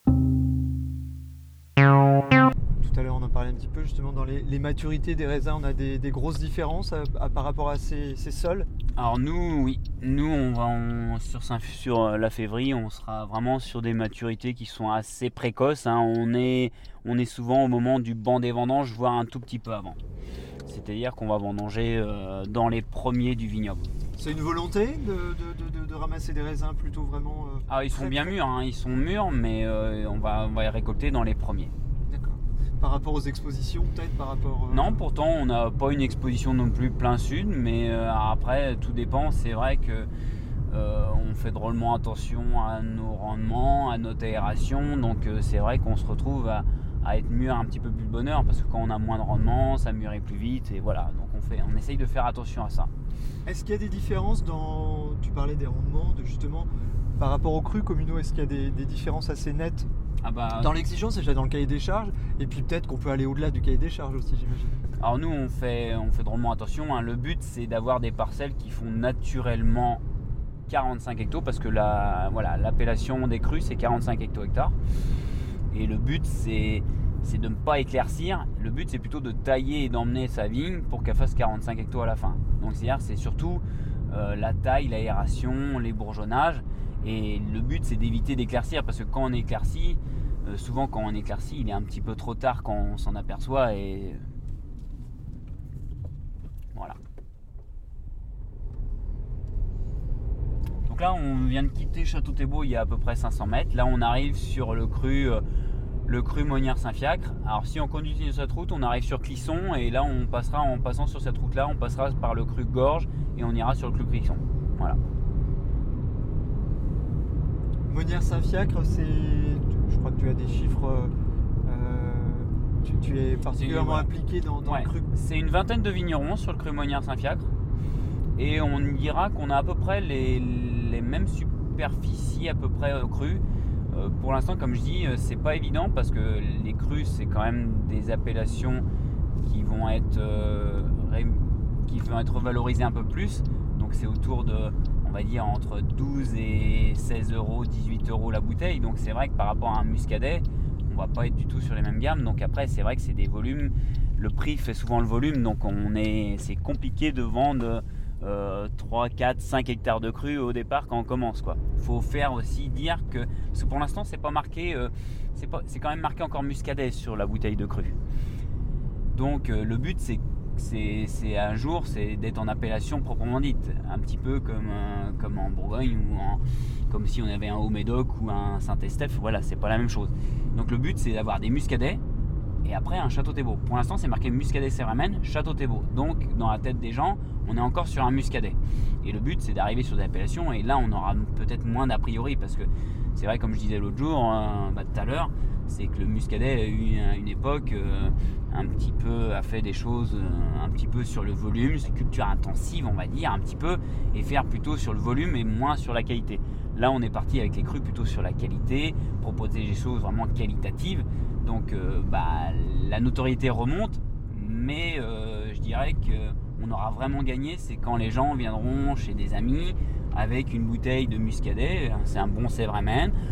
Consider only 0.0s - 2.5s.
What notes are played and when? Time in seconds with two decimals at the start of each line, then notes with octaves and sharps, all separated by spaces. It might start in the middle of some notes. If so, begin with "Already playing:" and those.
0.07 D#2 C3 C4
1.77 C#3
2.31 C#3 C4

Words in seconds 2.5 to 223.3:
Tout à l'heure, on en parlait un petit peu justement dans les, les maturités des raisins. On a des, des grosses différences à- à- par rapport à ces, ces sols? Alors nous, oui, nous on va on- sur, sur euh, la février, on sera vraiment sur des maturités qui sont assez précoces. hein. On, est, on est souvent au moment du banc des vendanges, voire un tout petit peu avant. C'est-à-dire qu'on va vendanger euh, dans les premiers du vignoble. C'est une volonté de, de- de- de- de ramasser des raisins plutôt vraiment. euh, Ah, ils sont Très, bien très- mûrs, hein, ils sont mûrs, mais euh, on, va, on va les récolter dans les premiers. D'accord. Par rapport aux expositions, peut-être par rapport. euh, Non, pourtant on n'a pas une exposition non plus plein sud, mais après tout dépend. C'est vrai que on fait drôlement attention à nos rendements, à notre aération, donc c'est vrai qu'on se retrouve à, à être mûr un petit peu plus de bonheur parce que quand on a moins de rendement, ça mûrit plus vite et voilà. Donc fait, on essaye de faire attention à ça. Est-ce qu'il y a des différences dans. Tu parlais des rendements, de justement. Par rapport aux crus communaux, est-ce qu'il y a des, des différences assez nettes Ah bah, Dans l'exigence, déjà dans le cahier des charges, et puis peut-être qu'on peut aller au-delà du cahier des charges aussi, j'imagine. Alors nous on fait, on fait drôlement attention. hein. Le but c'est d'avoir des parcelles qui font naturellement 45 hectos parce que la, voilà, l'appellation des crues c'est 45 hecto-hectares. Et le but c'est, c'est de ne pas éclaircir. Le but c'est plutôt de tailler et d'emmener sa vigne pour qu'elle fasse 45 hectos à la fin. Donc c'est-à-dire c'est surtout euh, la taille, l'aération, les bourgeonnages. Et le but c'est d'éviter d'éclaircir parce que quand on éclaircit, euh, souvent quand on éclaircit il est un petit peu trop tard quand on s'en aperçoit et voilà. Donc là, on vient de quitter Château Thébault il y a à peu près 500 mètres. Là, on arrive sur le cru, euh, le cru Monnière-Saint-Fiacre. Alors, si on continue cette route, on arrive sur Clisson et là, on passera en passant sur cette route-là, on passera par le cru Gorge et on ira sur le cru Clisson. Voilà. Monière Saint-Fiacre, c'est. Je crois que tu as des chiffres. euh, tu, tu es particulièrement impliqué dans, dans Ouais. le cru. C'est une vingtaine de vignerons sur le cru Monnière-Saint-Fiacre. Et on dira qu'on a à peu près les, les mêmes superficies à peu près au cru. Euh, pour l'instant, comme je dis, euh, c'est pas évident parce que les crus, c'est quand même des appellations qui vont être, euh, qui vont être valorisées un peu plus. Donc c'est autour de, on va dire, entre 12 et 16 euros, 18 euros la bouteille. Donc c'est vrai que par rapport à un muscadet, on va pas être du tout sur les mêmes gammes. Donc après, c'est vrai que c'est des volumes. Le prix fait souvent le volume, donc on est, c'est compliqué de vendre euh, 3, 4, 5 hectares de cru au départ quand on commence. Quoi. Faut faire aussi dire que, parce que pour l'instant, c'est pas marqué, euh, c'est pas, quand même marqué encore muscadet sur la bouteille de cru. Donc euh, le but, c'est c'est un jour, c'est d'être en appellation proprement dite, un petit peu comme, euh, comme en Bourgogne ou en, comme si on avait un Haut-Médoc ou un Saint-Estèphe. Voilà, c'est pas la même chose. Donc le but, c'est d'avoir des muscadets et après un château Thébault. Pour l'instant, c'est marqué muscadet Céramène, château Thébault. Donc dans la tête des gens, on est encore sur un muscadet. Et le but, c'est d'arriver sur des appellations et là, on aura peut-être moins d'a priori parce que c'est vrai, comme je disais l'autre jour, euh, tout à l'heure, c'est que le muscadet a eu un- une époque euh, un petit peu, a fait des choses euh, un petit peu sur le volume, c'est culture intensive, on va dire, un petit peu, et faire plutôt sur le volume et moins sur la qualité. Là, on est parti avec les crus plutôt sur la qualité, proposer des choses vraiment qualitatives. Donc, euh, bah, la notoriété remonte, mais euh, je dirais que on aura vraiment gagné, c'est quand les gens viendront chez des amis avec une bouteille de muscadet, c'est un bon Sévramen,